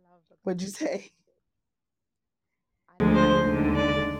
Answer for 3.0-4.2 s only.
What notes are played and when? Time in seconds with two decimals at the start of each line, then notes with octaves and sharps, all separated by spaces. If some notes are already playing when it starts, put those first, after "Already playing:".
Already playing: D2 D3 F3 G#3
3.16 C5
3.46 D#2 D3 G#3
3.75 D5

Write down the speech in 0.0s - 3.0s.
love the What'd you say? I